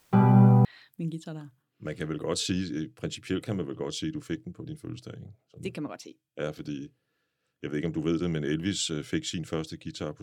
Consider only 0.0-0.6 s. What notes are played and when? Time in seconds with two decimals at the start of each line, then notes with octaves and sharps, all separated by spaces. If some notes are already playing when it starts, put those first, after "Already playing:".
0.13 B2 G3 B4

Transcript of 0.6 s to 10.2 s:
min guitar der. Man kan vel godt sige, øh, principielt kan man vel godt sige, at du fik den på din fødselsdag, ikke? Sådan. Det kan man godt se. Ja, fordi, jeg ved ikke, om du ved det, men Elvis øh, fik sin første guitar på